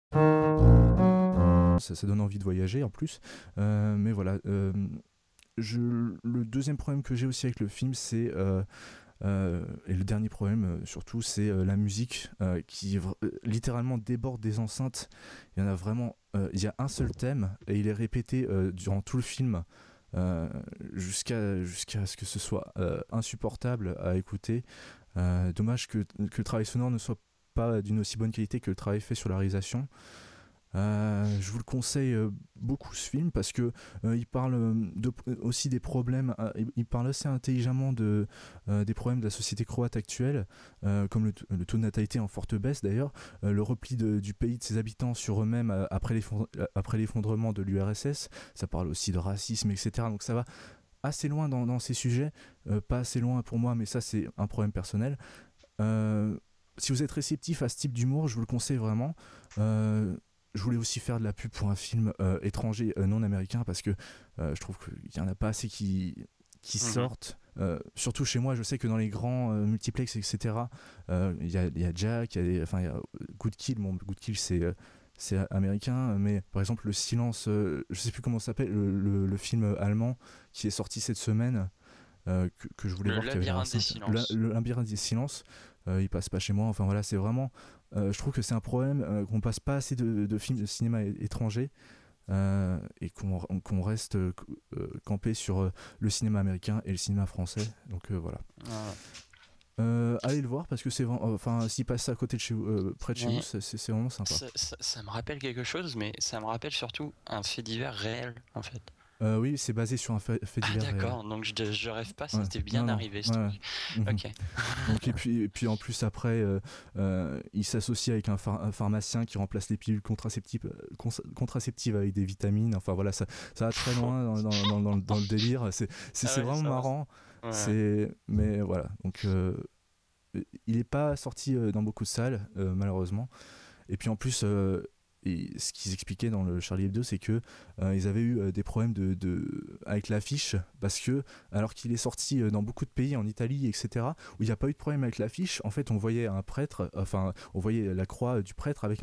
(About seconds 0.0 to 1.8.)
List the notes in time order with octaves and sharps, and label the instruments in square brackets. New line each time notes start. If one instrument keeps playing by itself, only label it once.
[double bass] D#3
A#1
F#3
F2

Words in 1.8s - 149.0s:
ça, ça, donne envie de voyager en plus mais voilà je, le deuxième problème que j'ai aussi avec le film c'est et le dernier problème surtout c'est la musique qui littéralement déborde des enceintes il y en a vraiment il y a un seul thème et il est répété durant tout le film euh, jusqu'à jusqu'à ce que ce soit euh, insupportable à écouter. Euh, dommage que, que, le travail sonore ne soit pas d'une aussi bonne qualité que le travail fait sur la réalisation. Euh, je vous le conseille euh, beaucoup ce film parce que euh, il parle aussi des problèmes, il parle assez intelligemment de, des problèmes de la société croate actuelle, comme le, taux de natalité en forte baisse d'ailleurs, le repli du pays de ses habitants sur eux-mêmes après l'effondrement de l'URSS, ça parle aussi de racisme, etc. Donc ça va assez loin dans, ces sujets, pas assez loin pour moi, mais ça c'est un problème personnel si vous êtes réceptif à ce type d'humour, je vous le conseille vraiment je voulais aussi faire de la pub pour un film euh, étranger euh, non américain parce que euh, je trouve qu'il n'y en a pas assez qui, qui mhm. sortent. surtout chez moi, je sais que dans les grands multiplex, etc., il y, a, Jack, il y a, enfin, y a Good Kill. Bon, Good Kill, c'est c'est américain, mais par exemple, Le Silence, je sais plus comment ça s'appelle, le, le, film allemand qui est sorti cette semaine. que, que, je voulais le voir. Labyrinthe des silences. Le, labyrinthe des silences. il passe pas chez moi. Enfin voilà, c'est vraiment euh, je trouve que c'est un problème euh, qu'on passe pas assez de, films de cinéma étrangers euh, et qu'on reste campé sur le cinéma américain et le cinéma français. Donc voilà. allez le voir parce que c'est enfin s'il passe à côté de chez vous, près de chez vous, c'est vraiment sympa. ça, me rappelle quelque chose, mais ça me rappelle surtout un fait divers réel en fait. Euh, oui, c'est basé sur un fait, ah, divers. d'accord, donc je, je, rêve pas, c'était bien arrivé ce truc. Mhm. Ok. donc, et, puis, et puis en plus, après, euh, euh, il s'associe avec un, pharmacien qui remplace les pilules contraceptives, contraceptives avec des vitamines. Enfin voilà, ça, ça va très loin dans, dans, dans, dans le délire. C'est ah vraiment marrant. C'est Mais voilà, donc il n'est pas sorti dans beaucoup de salles, malheureusement. Et puis en plus, et ce qu'ils expliquaient dans le Charlie Hebdo, c'est que euh, ils avaient eu euh, des problèmes avec l'affiche parce que alors qu'il est sorti euh, dans beaucoup de pays, en Italie, etc., où il n'y a pas eu de problème avec l'affiche, en fait, on voyait un prêtre, enfin, on voyait la croix du prêtre avec